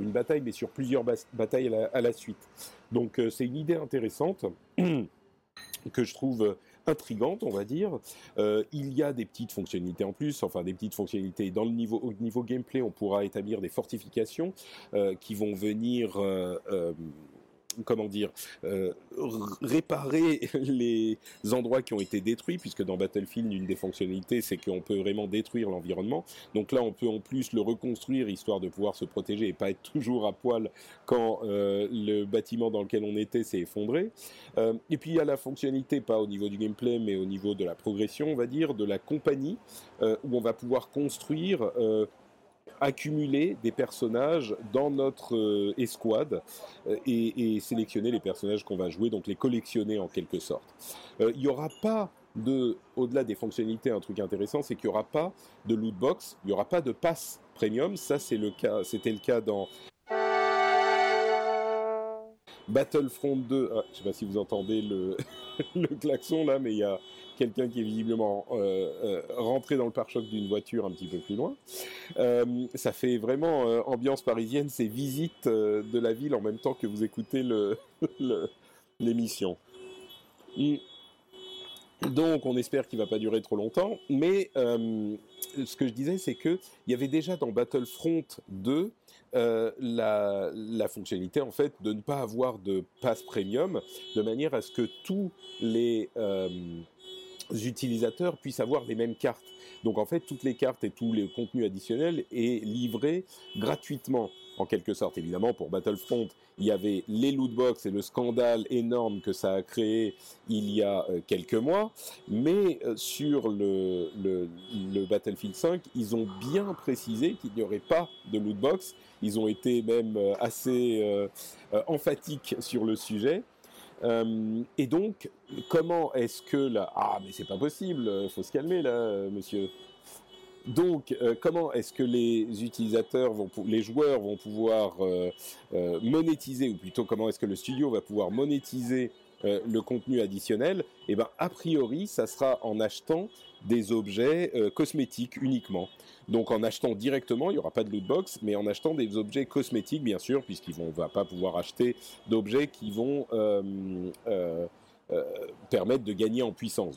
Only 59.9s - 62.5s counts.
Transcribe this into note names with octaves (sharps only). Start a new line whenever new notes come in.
A3 G4 A4 F#5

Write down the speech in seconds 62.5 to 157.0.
Battlefront 2. Ah, je sais pas si vous entendez le, le klaxon là, mais il y a quelqu'un qui est visiblement euh, euh, rentré dans le pare-choc d'une voiture un petit peu plus loin. Euh, ça fait vraiment ambiance parisienne, ces visites de la ville en même temps que vous écoutez l'émission. Le, donc, on espère qu'il va pas durer trop longtemps. Mais ce que je disais, c'est que il y avait déjà dans Battlefront 2 euh, la, fonctionnalité en fait de ne pas avoir de pass premium, de manière à ce que tous les utilisateurs puissent avoir les mêmes cartes. Donc en fait, toutes les cartes et tous les contenus additionnels est livré gratuitement en quelque sorte. Évidemment, pour Battlefront, il y avait les lootbox et le scandale énorme que ça a créé il y a euh, quelques mois, mais euh, sur le, le, le, Battlefield 5, ils ont bien précisé qu'il n'y aurait pas de lootbox. Ils ont été même euh, assez euh, emphatiques sur le sujet. Euh, et donc, comment est-ce que là, ah mais c'est pas possible, faut se calmer là, monsieur. Donc, euh, comment est-ce que les utilisateurs vont, les joueurs vont pouvoir euh, euh, monétiser, ou plutôt comment est-ce que le studio va pouvoir monétiser euh, le contenu additionnel? Eh ben, a priori, ça sera en achetant des objets euh, cosmétiques uniquement. Donc, en achetant directement, il n'y aura pas de loot box, mais en achetant des objets cosmétiques, bien sûr, puisqu'ils vont, va pas pouvoir acheter d'objets qui vont euh, permettre de gagner en puissance.